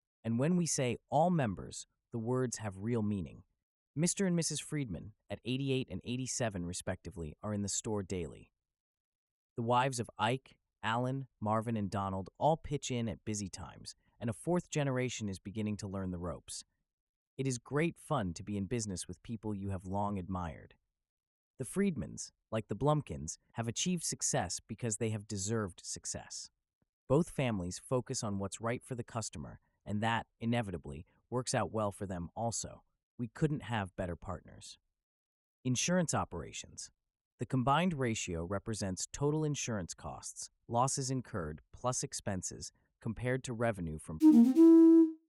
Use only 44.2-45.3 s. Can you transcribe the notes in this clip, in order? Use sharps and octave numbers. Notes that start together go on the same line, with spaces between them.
D#4
A#3
C4
E4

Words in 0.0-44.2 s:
And when we say all members, the words have real meaning. Mr. and Mrs. Friedman, at 88 and 87 respectively, are in the store daily. The wives of Ike, Alan, Marvin, and Donald all pitch in at busy times, and a fourth generation is beginning to learn the ropes. It is great fun to be in business with people you have long admired. The Friedmans, like the Blumkins, have achieved success because they have deserved success. Both families focus on what's right for the customer, and that, inevitably, works out well for them also. We couldn't have better partners. Insurance operations. The combined ratio represents total insurance costs, losses incurred, plus expenses, compared to revenue from